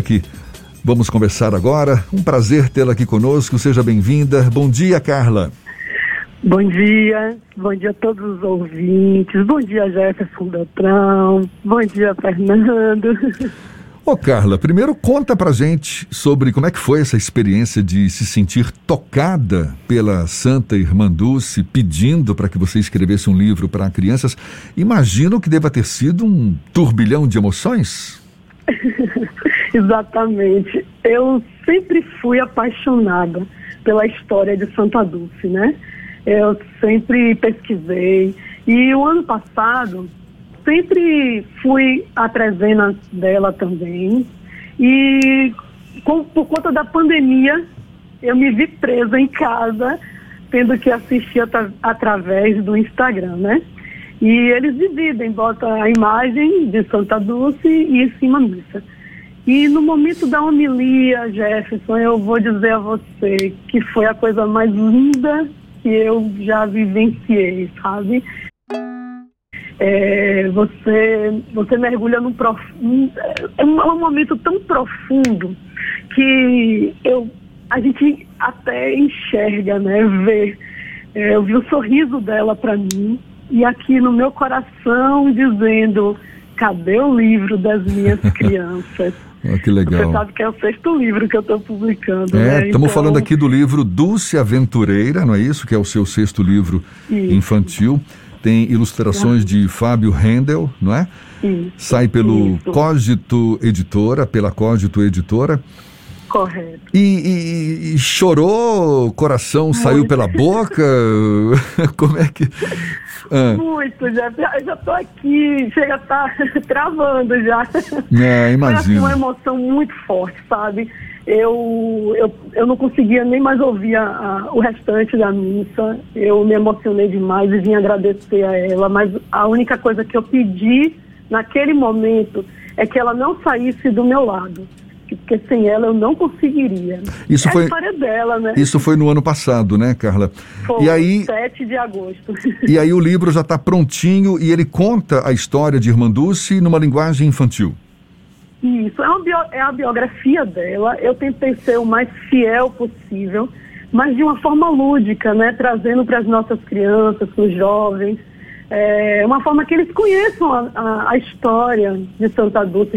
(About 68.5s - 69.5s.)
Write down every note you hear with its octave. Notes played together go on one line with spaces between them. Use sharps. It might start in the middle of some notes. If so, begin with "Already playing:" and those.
B3 G#4 E5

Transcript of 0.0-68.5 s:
que vamos conversar agora. Um prazer tê-la aqui conosco, seja bem-vinda. Bom dia, Carla. Bom dia, bom dia a todos os ouvintes, bom dia Jefferson Beltrão, bom dia Fernando. Ô Carla, primeiro conta pra gente sobre como é que foi essa experiência de se sentir tocada pela Santa Irmã Dulce pedindo para que você escrevesse um livro para crianças. Imagino que deva ter sido um turbilhão de emoções. Exatamente. Eu sempre fui apaixonada pela história de Santa Dulce, né? Eu sempre pesquisei. E o ano passado, sempre fui a trezena dela também. E com, por conta da pandemia, eu me vi presa em casa, tendo que assistir atra, através do Instagram, né? E eles dividem, botam a imagem de Santa Dulce e em cima missa. E no momento da homilia, Jefferson, eu vou dizer a você que foi a coisa mais linda que eu já vivenciei, sabe?